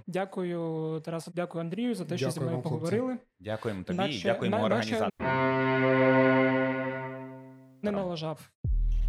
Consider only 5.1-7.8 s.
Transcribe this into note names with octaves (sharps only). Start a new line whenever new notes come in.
C3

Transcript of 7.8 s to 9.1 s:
Наче не налажав.